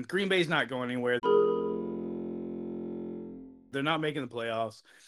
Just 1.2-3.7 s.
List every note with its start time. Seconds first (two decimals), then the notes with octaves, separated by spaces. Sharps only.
1.23 F1 G#4 A#4 B5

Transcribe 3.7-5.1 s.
They're not making the playoffs.